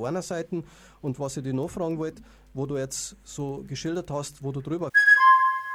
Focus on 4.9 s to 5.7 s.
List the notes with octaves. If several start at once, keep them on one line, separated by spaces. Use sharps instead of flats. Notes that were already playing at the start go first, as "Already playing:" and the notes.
G#6
G#6
C6